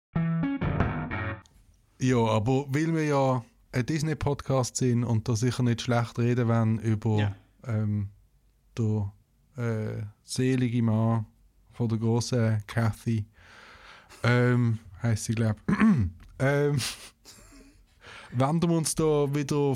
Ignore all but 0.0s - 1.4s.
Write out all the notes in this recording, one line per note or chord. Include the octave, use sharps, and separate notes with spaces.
E3
C#4
D#1 F#2 D3 F3
F#1 D#2 D#3 B3
F#2 A2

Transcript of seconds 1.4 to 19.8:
ja, aber weil wir ja ein Disney-Podcast sind und da sicher nicht schlecht reden wollen über Ja. ähm, der äh, selige Mann von der großen Kathy, ähm, heisst sie, glaube ich, ähm, wenden wir uns da wieder